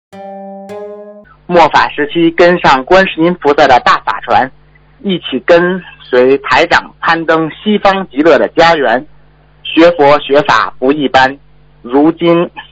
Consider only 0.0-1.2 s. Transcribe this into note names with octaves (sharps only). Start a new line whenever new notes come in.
G3
G#3